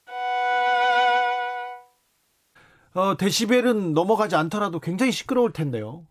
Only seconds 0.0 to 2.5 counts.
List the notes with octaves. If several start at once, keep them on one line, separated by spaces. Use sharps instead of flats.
B4 F#5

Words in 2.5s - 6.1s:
어, 데시벨은 넘어가지 않더라도 굉장히 시끄러울 텐데요.